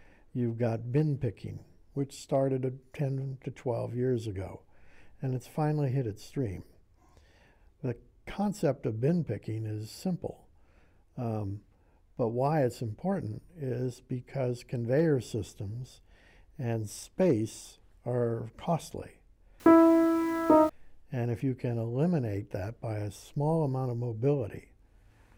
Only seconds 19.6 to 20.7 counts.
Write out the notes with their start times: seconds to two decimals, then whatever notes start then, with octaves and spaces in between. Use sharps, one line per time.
19.66 E4
20.50 D#4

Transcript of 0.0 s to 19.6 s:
you've got bin picking, which started 10 to 12 years ago, and it's finally hit its stream. The concept of bin picking is simple, um, but why it's important is because conveyor systems and space are costly.